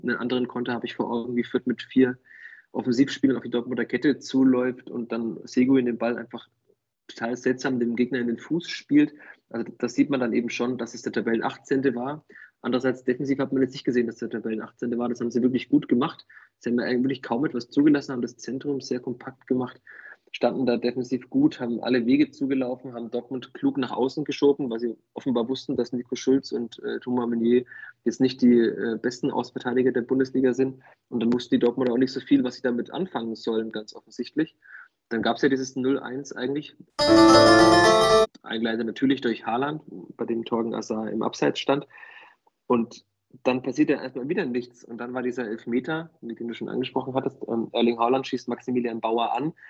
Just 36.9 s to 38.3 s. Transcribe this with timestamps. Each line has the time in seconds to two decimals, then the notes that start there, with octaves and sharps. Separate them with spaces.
36.99 D4
37.08 A2
37.17 D4
37.28 C4
37.33 A2 D4
37.46 F4
37.59 F3 G4
37.72 F4
37.84 A3 G4
38.01 G4
38.10 A3